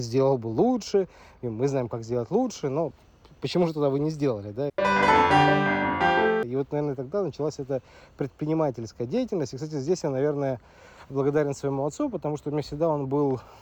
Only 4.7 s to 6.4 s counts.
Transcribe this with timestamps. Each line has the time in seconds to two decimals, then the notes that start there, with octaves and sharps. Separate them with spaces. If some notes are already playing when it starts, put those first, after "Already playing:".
4.78 G3
4.85 B4
4.96 G1
5.03 B4
5.08 A4
5.13 F2
5.30 D3 G4
5.48 G3
5.65 G1
5.82 F2
6.00 F3 G4
6.17 A3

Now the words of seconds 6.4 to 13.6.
И вот, наверное, тогда началась эта предпринимательская деятельность. И, кстати, здесь я, наверное, благодарен своему отцу, потому что у меня всегда он был,